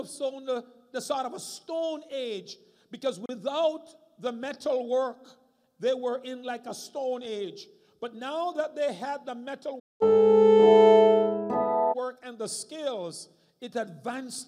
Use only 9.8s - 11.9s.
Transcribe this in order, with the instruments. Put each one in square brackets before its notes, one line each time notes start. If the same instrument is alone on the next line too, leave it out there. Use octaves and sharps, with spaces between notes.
[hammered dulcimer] G#2 [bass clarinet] A4
[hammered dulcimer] E4 F#5
B3 E5 A5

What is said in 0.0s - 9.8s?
of the, the sort of a stone age because without the metal work, they were in like a stone age. But now that they had the metal